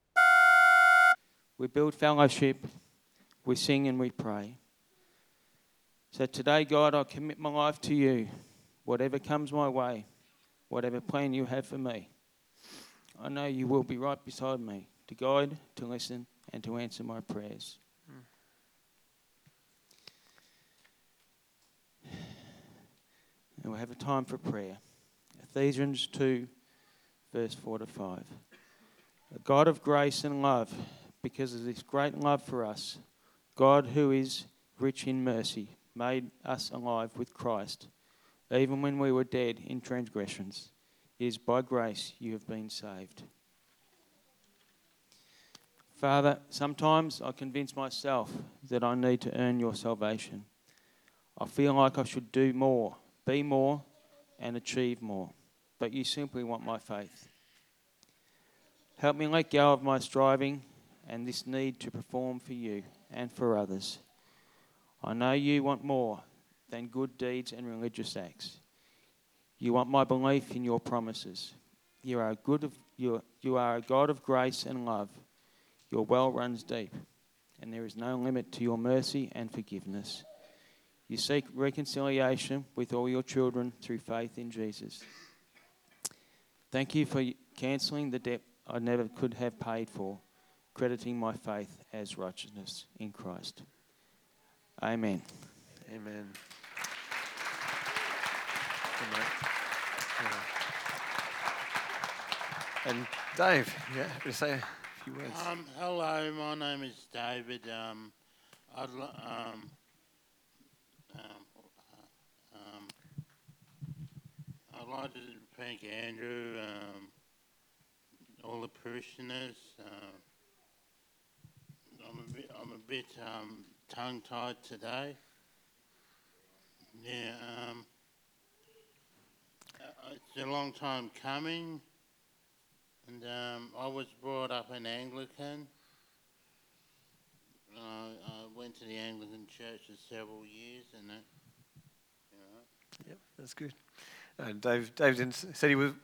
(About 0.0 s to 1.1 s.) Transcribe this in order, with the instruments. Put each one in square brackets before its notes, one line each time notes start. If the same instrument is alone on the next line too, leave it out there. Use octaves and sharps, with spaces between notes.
[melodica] F5 F#5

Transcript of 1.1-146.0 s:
We build fellowship, we sing and we pray. So today, God, I commit my life to you. Whatever comes my way, whatever plan you have for me, I know you will be right beside me to guide, to listen, and to answer my prayers. And we'll have a time for prayer. Ephesians 2, verse 4 to 5. A God of grace and love, because of this great love for us, God who is rich in mercy, made us alive with Christ, even when we were dead in transgressions. It is by grace you have been saved. Father, sometimes I convince myself that I need to earn your salvation. I feel like I should do more, be more, and achieve more, but you simply want my faith. Help me let go of my striving and this need to perform for you and for others. I know you want more than good deeds and religious acts. You want my belief in your promises. You are a, good of, you, you are a God of grace and love. Your well runs deep, and there is no limit to your mercy and forgiveness. You seek reconciliation with all your children through faith in Jesus. Thank you for cancelling the debt I never could have paid for, crediting my faith as righteousness in Christ. Amen. Amen. Good And Dave, yeah, happy to say a few words. Um, hello, my name is David. Um, I'd, li- um, um, uh, um, I'd like to thank Andrew, um, all the parishioners. Uh, I'm a bit, I'm a bit um, tongue-tied today. Yeah, um, uh, it's a long time coming. And um, I was brought up an Anglican. Uh, I went to the Anglican church for several years, and that, you know. Yep, that's good. And Dave, Dave didn't, said he was,